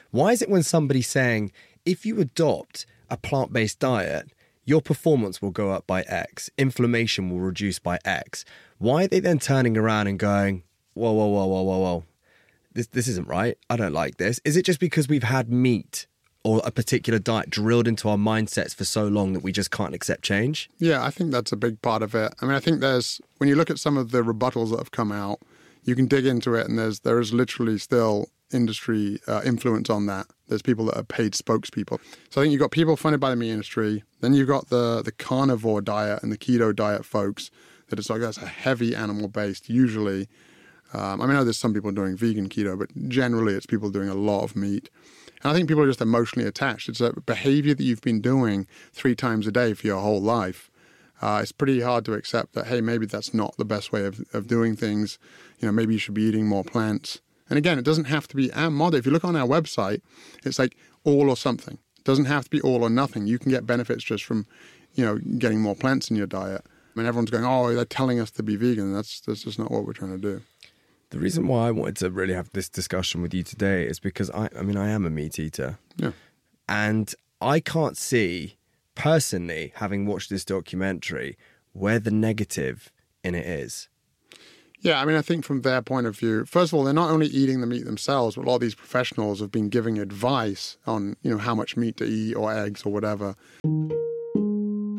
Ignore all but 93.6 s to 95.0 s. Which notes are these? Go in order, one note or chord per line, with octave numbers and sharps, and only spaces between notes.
D#3
A#4
G#3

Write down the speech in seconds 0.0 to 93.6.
Why is it when somebody's saying, if you adopt a plant based diet, your performance will go up by X, inflammation will reduce by X? Why are they then turning around and going, whoa, whoa, whoa, whoa, whoa, whoa? This, this isn't right. I don't like this. Is it just because we've had meat or a particular diet drilled into our mindsets for so long that we just can't accept change? Yeah, I think that's a big part of it. I mean, I think there's when you look at some of the rebuttals that have come out, you can dig into it, and there's there is literally still industry uh, influence on that. There's people that are paid spokespeople. So I think you've got people funded by the meat industry. Then you've got the the carnivore diet and the keto diet folks that it's like that's a heavy animal based. Usually, um, I mean, I know there's some people doing vegan keto, but generally it's people doing a lot of meat. And I think people are just emotionally attached. It's a behavior that you've been doing three times a day for your whole life. Uh, it's pretty hard to accept that, hey, maybe that's not the best way of, of doing things. You know, maybe you should be eating more plants. And again, it doesn't have to be our model. If you look on our website, it's like all or something. It doesn't have to be all or nothing. You can get benefits just from, you know, getting more plants in your diet. I mean, everyone's going, oh, they're telling us to be vegan. That's, that's just not what we're trying to do. The reason why I wanted to really have this discussion with you today is because I, I mean, I am a meat eater. Yeah. And I can't see, personally, having watched this documentary, where the negative in it is. Yeah, I mean, I think from their point of view, first of all, they're not only eating the meat themselves, but a lot of these professionals have been giving advice on, you know, how much meat to eat or eggs or whatever.